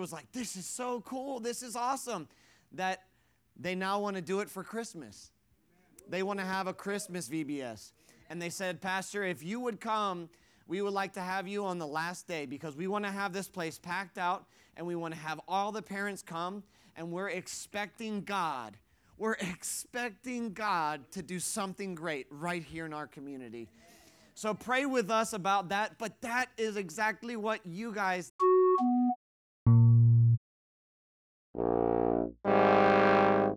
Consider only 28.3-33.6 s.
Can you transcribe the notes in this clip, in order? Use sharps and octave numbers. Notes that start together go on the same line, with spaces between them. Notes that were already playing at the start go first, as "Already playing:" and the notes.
F#4
B3
A#2
A#1
G#1 G#2 G3